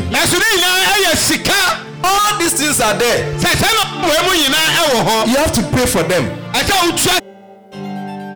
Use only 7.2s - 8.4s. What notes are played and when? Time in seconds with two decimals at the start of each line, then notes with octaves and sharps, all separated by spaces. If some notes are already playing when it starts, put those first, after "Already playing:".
Already playing: A2 G3
7.72 G2 D3 G3 C5
7.84 F5
7.96 G5
8.08 A5
8.20 G5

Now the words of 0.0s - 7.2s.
nanso ne nyinaa ɛyɛ sika All these things are there. sɛ sɛ nɔma wɔ mu nyinaa ɛwɔ hɔ You have to pay for them.